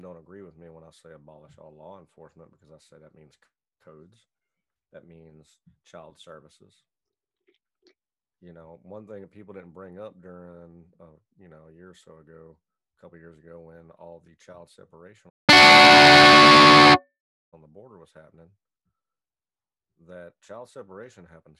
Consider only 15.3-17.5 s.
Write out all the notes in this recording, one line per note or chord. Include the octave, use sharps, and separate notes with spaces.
D4 F#4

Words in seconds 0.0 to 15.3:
don't agree with me when I say abolish all law enforcement because I say that means codes. That means child services. You know, one thing that people didn't bring up during uh, you know, a year or so ago, a couple years ago when all the child separation